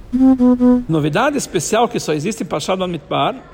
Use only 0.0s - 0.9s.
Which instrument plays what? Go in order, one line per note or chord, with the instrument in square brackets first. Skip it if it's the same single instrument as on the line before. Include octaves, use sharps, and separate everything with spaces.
[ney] B3
C4
B3
B3